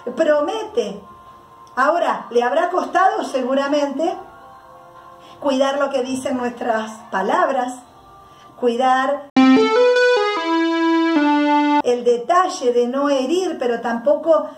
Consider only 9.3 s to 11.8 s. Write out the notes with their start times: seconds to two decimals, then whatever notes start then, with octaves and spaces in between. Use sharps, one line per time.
9.36 C4
9.56 A4
9.76 B4
9.96 B4
10.17 G#4
10.37 E4
11.16 D4